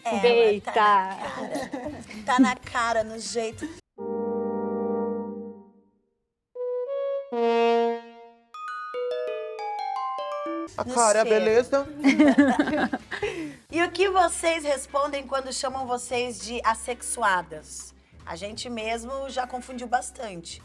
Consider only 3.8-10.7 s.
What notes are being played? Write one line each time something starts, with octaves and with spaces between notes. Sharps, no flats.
G2 G#3 A#3 G4 A#4
B4
C#5
A#3
D#6
F#6
B4
D#5
A4
G#5
G5
C6
D5
D6
E4